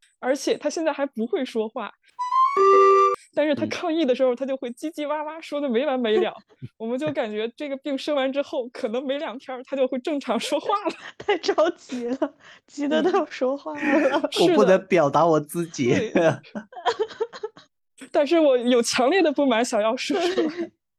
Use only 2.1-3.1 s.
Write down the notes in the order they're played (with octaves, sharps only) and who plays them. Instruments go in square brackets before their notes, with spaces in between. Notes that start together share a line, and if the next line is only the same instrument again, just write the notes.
[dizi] B5
C6
C#6
[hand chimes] G4 [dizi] D6
[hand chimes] B4
B4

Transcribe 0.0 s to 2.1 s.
而且他现在还不会说话，